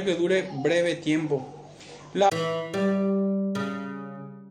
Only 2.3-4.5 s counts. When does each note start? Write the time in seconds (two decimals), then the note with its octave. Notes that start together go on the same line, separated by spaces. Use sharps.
2.31 E3
2.74 G3
3.55 C#3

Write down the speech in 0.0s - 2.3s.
que dure breve tiempo. La